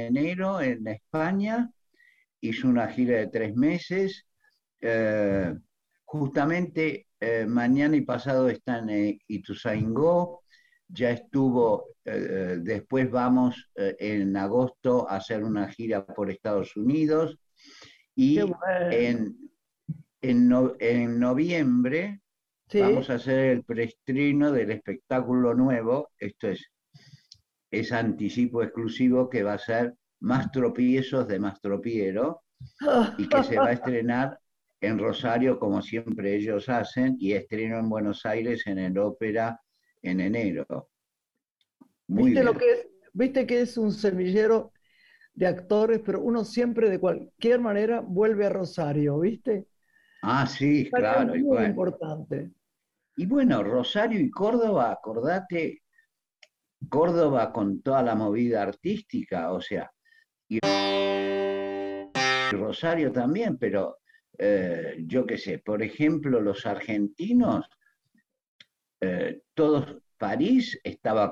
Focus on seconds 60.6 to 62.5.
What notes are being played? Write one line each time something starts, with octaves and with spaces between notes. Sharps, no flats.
G2 G3
C3 C4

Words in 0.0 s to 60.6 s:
enero en España, hizo una gira de tres meses. Eh, justamente eh, mañana y pasado está en Ituzaingó, ya estuvo, después vamos en agosto a hacer una gira por Estados Unidos y en, en noviembre Vamos a hacer el preestreno del espectáculo nuevo. Esto es, es anticipo exclusivo que va a ser Más tropiezos de Mastropiero y que se va a estrenar en Rosario como siempre ellos hacen y estreno en Buenos Aires en el ópera en enero. ¿Viste, Lo que es, Viste que es un semillero de actores, pero uno siempre de cualquier manera vuelve a Rosario, ¿viste? Ah, sí, claro. Muy bueno. importante. Y bueno, Rosario y Córdoba, acordate, Córdoba con toda la movida artística, o sea, y